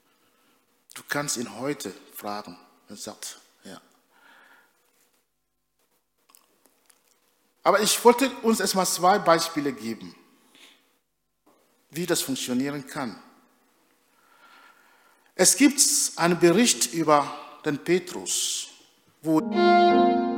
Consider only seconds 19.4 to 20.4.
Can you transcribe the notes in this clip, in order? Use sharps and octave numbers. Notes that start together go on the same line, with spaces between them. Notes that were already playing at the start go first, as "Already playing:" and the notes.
Already playing: G#3 A#3
F4
A#3 C4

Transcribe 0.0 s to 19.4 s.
Du kannst ihn heute fragen. Er sagt, ja. Aber ich wollte uns erstmal zwei Beispiele geben, wie das funktionieren kann. Es gibt einen Bericht über den Petrus, wo